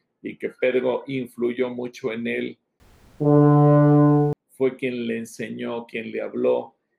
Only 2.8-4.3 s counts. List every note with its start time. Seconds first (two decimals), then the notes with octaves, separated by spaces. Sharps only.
3.22 D3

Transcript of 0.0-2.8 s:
y que Pedro influyó mucho en él